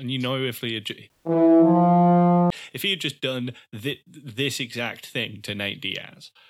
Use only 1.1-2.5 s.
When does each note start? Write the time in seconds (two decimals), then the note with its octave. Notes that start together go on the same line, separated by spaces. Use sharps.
1.26 E3
1.62 F3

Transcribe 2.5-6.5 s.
if he had just done thi- this exact thing to Nate Diaz,